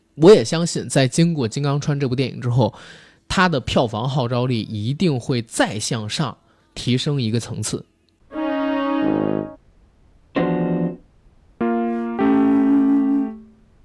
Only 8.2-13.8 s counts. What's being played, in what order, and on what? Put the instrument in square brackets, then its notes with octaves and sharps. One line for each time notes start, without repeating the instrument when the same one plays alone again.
[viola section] C#4 D#4
[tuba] G#1
[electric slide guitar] E2 F3 B3 D4 F#4 C5
[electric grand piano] A#3 F4
[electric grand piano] A3 G4 [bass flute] C#4